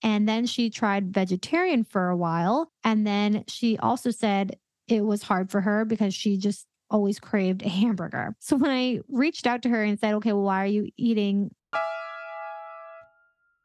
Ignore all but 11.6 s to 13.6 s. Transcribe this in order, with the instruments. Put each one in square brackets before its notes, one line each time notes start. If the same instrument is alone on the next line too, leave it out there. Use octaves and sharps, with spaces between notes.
[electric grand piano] E5 G#5 D6 F6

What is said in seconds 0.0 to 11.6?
And then she tried vegetarian for a while. And then she also said it was hard for her because she just always craved a hamburger. So when I reached out to her and said, okay, well, why are you eating